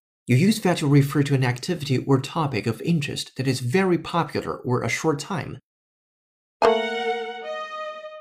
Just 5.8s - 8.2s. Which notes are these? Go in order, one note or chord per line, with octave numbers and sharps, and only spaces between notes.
A3 A#3 A#4 F#5 G#5
D#5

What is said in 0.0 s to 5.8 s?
You use that to refer to an activity or topic of interest that is very popular or a short time,